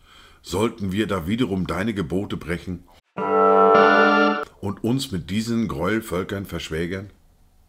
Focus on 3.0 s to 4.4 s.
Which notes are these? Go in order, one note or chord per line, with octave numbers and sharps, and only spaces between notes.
G2 G3 A4
G#3 D4 F#5 F6